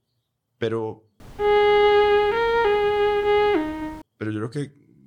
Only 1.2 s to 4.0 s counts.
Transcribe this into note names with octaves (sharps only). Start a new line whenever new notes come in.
G#4
A#4
G#4
G#4
D#4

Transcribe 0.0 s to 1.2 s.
pero,